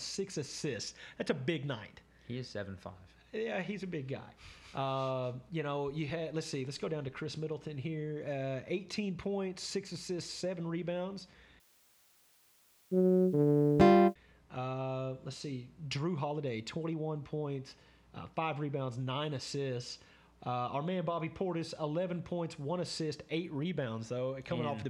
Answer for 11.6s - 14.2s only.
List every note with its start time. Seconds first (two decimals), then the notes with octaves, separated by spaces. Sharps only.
12.92 F#3
13.33 D3
13.80 G3 F4